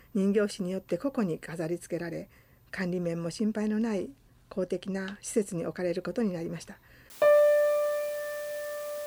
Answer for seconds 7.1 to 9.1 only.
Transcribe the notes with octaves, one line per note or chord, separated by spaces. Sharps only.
D5